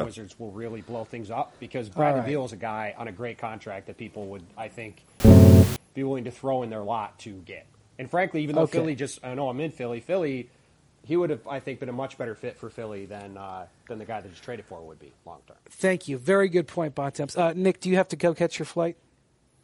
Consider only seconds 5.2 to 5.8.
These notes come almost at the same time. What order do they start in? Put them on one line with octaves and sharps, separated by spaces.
A2 F#2 C3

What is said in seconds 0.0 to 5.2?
the Wizards will really blow things up. Because Bradley right. Beal is a guy on a great contract that people would, I think,